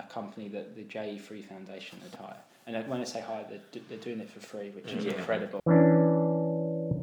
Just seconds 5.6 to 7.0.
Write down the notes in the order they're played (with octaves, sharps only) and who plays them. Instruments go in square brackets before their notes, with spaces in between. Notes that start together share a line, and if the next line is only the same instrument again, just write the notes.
[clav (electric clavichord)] E3 C#4 D4